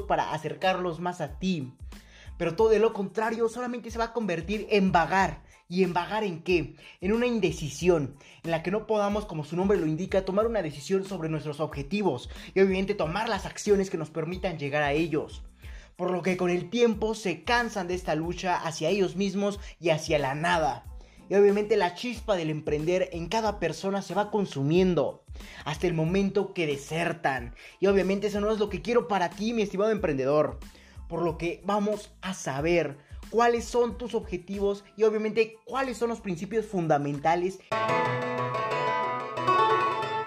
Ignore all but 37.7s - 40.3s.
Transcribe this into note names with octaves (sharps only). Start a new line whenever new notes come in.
A2 A3
E3 A3 B3
B2
A3
B2
F#3 A3
D3 B3
A3
B2
A3
B2 E4
F#4
A3 A4
A2 F#4
B3
A3
A4
A2 A4